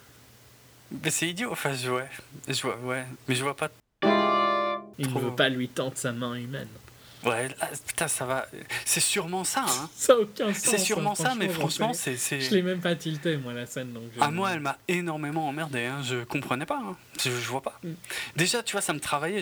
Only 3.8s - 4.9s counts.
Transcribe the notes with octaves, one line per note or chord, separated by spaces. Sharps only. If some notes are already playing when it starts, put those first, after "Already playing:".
G#3 E4 F4 G4 D5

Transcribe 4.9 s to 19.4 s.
Il ne veut pas lui tendre sa main humaine. Ouais, putain, ça va. C'est sûrement ça, hein. Ça n'a aucun sens. C'est sûrement ça, mais franchement, c'est. Je l'ai même pas tilté, moi, la scène. Donc ah, moi, elle m'a énormément emmerdé, hein. Je comprenais pas, hein. je, je, vois pas. Mm. Déjà, tu vois, ça me travaillait.